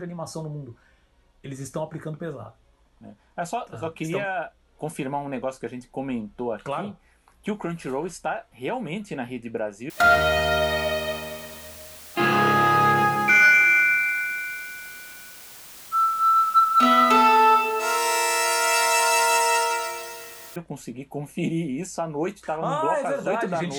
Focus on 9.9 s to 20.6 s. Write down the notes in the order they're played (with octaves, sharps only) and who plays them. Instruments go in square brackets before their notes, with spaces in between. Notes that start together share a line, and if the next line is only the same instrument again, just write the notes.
[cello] D#2 [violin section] D#5 [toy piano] F5 [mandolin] F6
[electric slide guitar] G#2 C#3 F4 [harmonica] G#5 D#6
[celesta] F#6 C7 D7
[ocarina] E6
[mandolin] B3 E5
A4
[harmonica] F4 A#4 E5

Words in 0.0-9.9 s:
animação no mundo? Eles estão aplicando pesado. É. Eu só, tá. só queria estão... confirmar um negócio que a gente comentou aqui. Claro que o Crunchyroll está realmente na Rede Brasil.